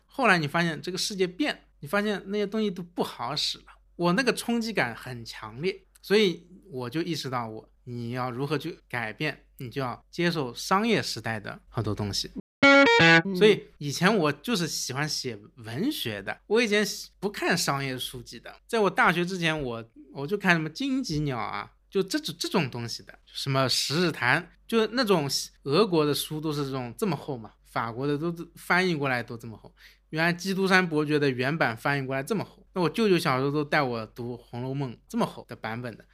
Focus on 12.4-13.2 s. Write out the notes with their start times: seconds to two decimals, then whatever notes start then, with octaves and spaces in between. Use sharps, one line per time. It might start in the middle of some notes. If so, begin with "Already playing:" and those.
12.63 C#4
12.86 A#4
13.00 E3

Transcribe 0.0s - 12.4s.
后来你发现这个世界变了，你发现那些东西都不好使了。我那个冲击感很强烈，所以我就意识到，我你要如何去改变，你就要接受商业时代的好多东西。